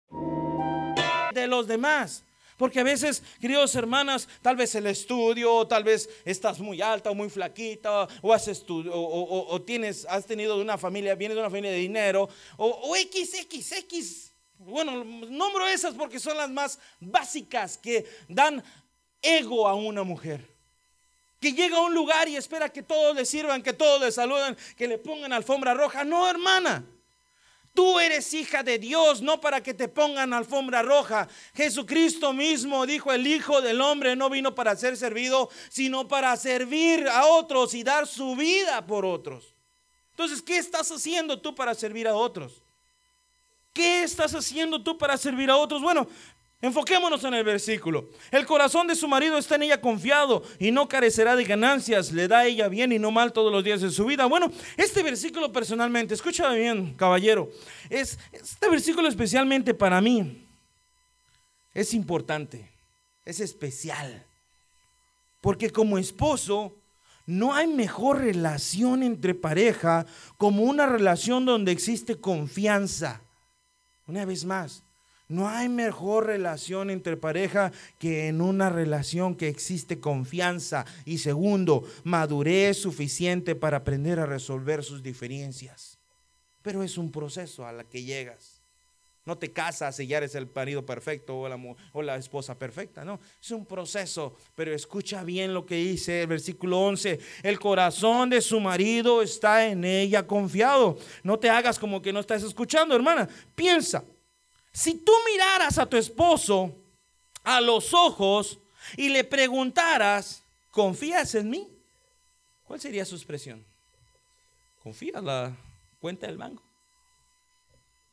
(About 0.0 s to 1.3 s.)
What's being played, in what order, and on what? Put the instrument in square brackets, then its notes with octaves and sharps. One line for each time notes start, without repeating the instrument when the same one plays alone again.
[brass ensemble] G1 D#2 A#5 [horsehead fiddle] C4 E4
[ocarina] G5
[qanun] B4 D5 E5 [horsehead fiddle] F5 [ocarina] B5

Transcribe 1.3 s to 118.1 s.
de los demás. Porque a veces, queridos hermanas, tal vez el estudio, tal vez estás muy alta o muy flaquita, o has, o, tienes, has tenido una familia, vienes de una familia de dinero, o, o XXX. Bueno, nombro esas porque son las más básicas que dan ego a una mujer. Que llega a un lugar y espera que todos le sirvan, que todos le saluden, que le pongan alfombra roja. No, hermana. Tú eres hija de Dios, no para que te pongan alfombra roja. Jesucristo mismo dijo, el Hijo del Hombre no vino para ser servido, sino para servir a otros y dar su vida por otros. Entonces, ¿qué estás haciendo tú para servir a otros? ¿Qué estás haciendo tú para servir a otros? Bueno, Enfoquémonos en el versículo. El corazón de su marido está en ella confiado y no carecerá de ganancias. Le da ella bien y no mal todos los días de su vida. Bueno, este versículo personalmente, escúchame bien, caballero. Es, este versículo especialmente para mí es importante, es especial. Porque como esposo, no hay mejor relación entre pareja como una relación donde existe confianza. Una vez más, no hay mejor relación entre pareja que en una relación que existe confianza y segundo, madurez suficiente para aprender a resolver sus diferencias. Pero es un proceso a la que llegas. No te casas y ya eres el marido perfecto o la, o la, esposa perfecta, no. Es un proceso, pero escucha bien lo que dice el versículo 11. El corazón de su marido está en ella confiado. No te hagas como que no estás escuchando, hermana. Piensa, si tú miraras a tu esposo a los ojos y le preguntaras, ¿confías en mí? ¿Cuál sería su expresión? ¿Confías la cuenta del banco?